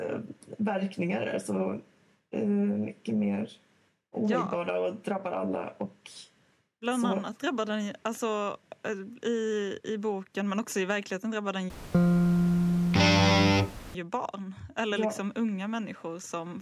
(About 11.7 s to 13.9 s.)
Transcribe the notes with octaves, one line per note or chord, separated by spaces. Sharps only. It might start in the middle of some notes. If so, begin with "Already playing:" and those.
F3
G2 D4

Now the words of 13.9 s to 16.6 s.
ju barn. Eller Ja. liksom unga människor som